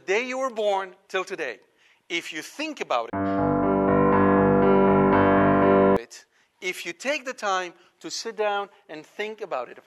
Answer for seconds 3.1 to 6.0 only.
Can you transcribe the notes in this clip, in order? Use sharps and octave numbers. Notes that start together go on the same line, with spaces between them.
G2
G1
G3
G1
G2
G1
G3
G1
G2
G1
G3